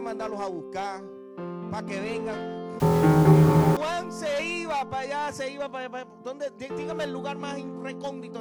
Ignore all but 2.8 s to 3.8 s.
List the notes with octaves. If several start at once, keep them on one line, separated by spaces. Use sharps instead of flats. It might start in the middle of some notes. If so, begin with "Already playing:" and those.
E1
D#3
D#2
E1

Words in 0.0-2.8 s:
mandarlos a buscar para que vengan.